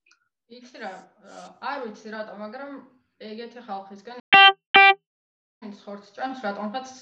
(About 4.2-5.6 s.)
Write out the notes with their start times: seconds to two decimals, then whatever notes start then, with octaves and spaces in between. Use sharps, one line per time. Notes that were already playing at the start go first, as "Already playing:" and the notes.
4.34 G4
4.76 G4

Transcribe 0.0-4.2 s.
იცი რა, არ ვიცი რატო, მაგრამ ეგეთი ხალხისგან